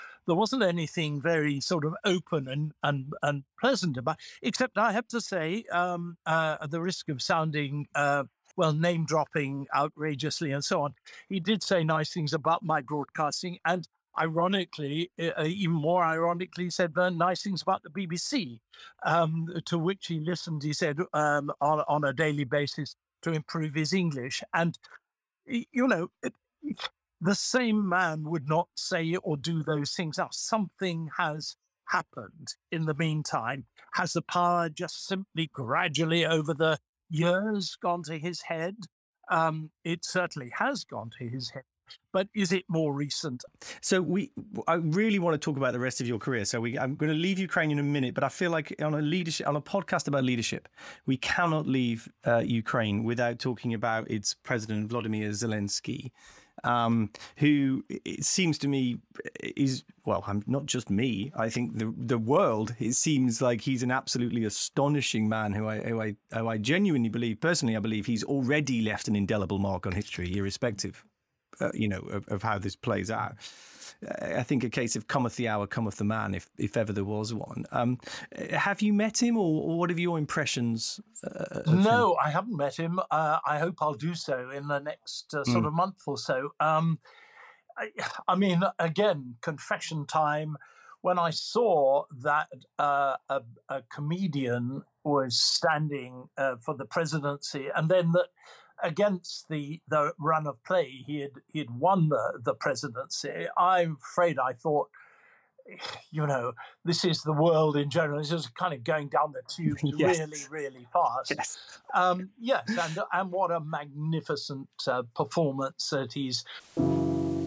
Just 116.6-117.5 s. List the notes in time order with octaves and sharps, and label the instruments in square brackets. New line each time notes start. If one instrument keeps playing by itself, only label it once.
[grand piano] F#2 C#3 E3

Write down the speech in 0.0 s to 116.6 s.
There wasn't anything very sort of open and and, and pleasant about. Except I have to say, um, uh, at the risk of sounding uh, well, name dropping outrageously and so on. He did say nice things about my broadcasting, and ironically, uh, even more ironically, said very nice things about the BBC, um, to which he listened, he said, um, on, on a daily basis to improve his English. And, you know, it, the same man would not say or do those things. Now, something has happened in the meantime. Has the power just simply gradually over the years gone to his head? Um, it certainly has gone to his head. But is it more recent? So we, I really want to talk about the rest of your career. So we, I'm going to leave Ukraine in a minute, but I feel like on a leadership, on a podcast about leadership, we cannot leave uh, Ukraine without talking about its president Vladimir Zelensky um, who it seems to me is well, I'm not just me. I think the the world. It seems like he's an absolutely astonishing man who I who I who I genuinely believe personally. I believe he's already left an indelible mark on history, irrespective, uh, you know, of, of how this plays out. I think a case of cometh the hour, cometh the man, if if ever there was one. Um, have you met him, or, or, what are your impressions? Uh, no, him? I haven't met him. Uh, I hope I'll do so in the next uh, sort mm. of month or so. Um, I, I, mean, again, confession time. When I saw that uh, a, a, comedian was standing uh, for the presidency, and then that against the the run of play, he had he had won the the presidency. I'm afraid I thought you know, this is the world in general. This is kind of going down the tube yes. really, really fast. Yes, um, yes, and and what a magnificent uh, performance that he's